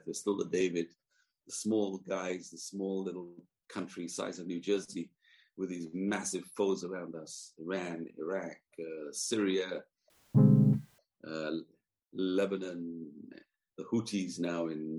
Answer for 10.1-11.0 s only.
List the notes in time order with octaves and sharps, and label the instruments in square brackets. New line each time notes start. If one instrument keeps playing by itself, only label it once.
[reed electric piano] B2 D3 G3 G#3 C4